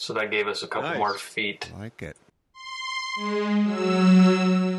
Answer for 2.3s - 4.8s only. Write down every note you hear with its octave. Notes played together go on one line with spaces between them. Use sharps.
C6
G#3
F#3 E6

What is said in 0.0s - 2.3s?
so that gave us a couple Nice. more feet like it.